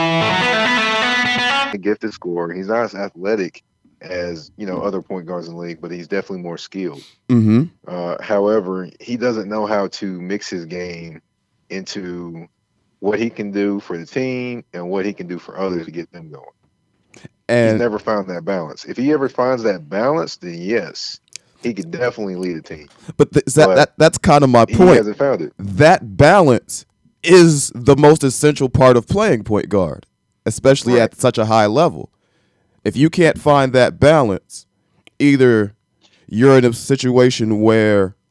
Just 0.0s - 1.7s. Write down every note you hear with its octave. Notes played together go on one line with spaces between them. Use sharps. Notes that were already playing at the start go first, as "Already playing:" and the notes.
Already playing: E3
A3
F#3
B3
A3
B3
A3
B3
B3
B3
C#4